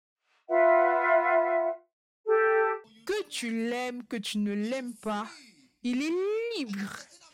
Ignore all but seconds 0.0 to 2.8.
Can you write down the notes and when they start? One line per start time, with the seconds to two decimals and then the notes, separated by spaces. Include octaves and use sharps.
0.48 F4 B4 E5 F#5
2.26 G4 A4